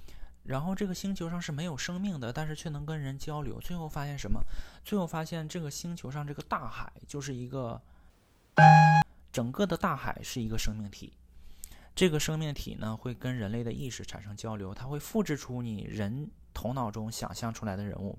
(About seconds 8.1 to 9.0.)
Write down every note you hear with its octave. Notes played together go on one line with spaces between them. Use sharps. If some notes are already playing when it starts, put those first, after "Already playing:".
D#3 G5 G#5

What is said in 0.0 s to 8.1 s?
然后这个星球上是没有生命的，但是却能跟人交流。最后发现什么？最后发现这个星球上这个大海就是一个